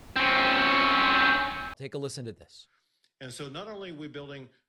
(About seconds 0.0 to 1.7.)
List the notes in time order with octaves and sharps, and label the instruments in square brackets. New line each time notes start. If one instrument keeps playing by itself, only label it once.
[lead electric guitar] C4 C#4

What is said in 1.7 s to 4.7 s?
Take a listen to this. And so not only are we building